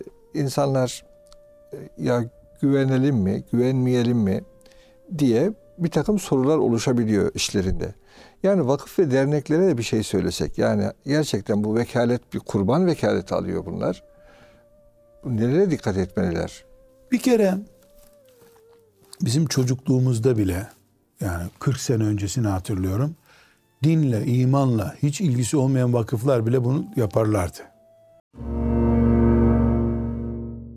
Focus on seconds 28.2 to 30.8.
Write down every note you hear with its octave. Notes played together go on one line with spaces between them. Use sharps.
C#2 A#2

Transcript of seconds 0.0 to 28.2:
insanlar e, ya güvenelim mi, güvenmeyelim mi diye bir takım sorular oluşabiliyor işlerinde. Yani vakıf ve derneklere de bir şey söylesek. Yani gerçekten bu vekalet bir kurban vekaleti alıyor bunlar. Nelere dikkat etmeliler? Bir kere bizim çocukluğumuzda bile yani 40 sene öncesini hatırlıyorum. Dinle, imanla hiç ilgisi olmayan vakıflar bile bunu yaparlardı.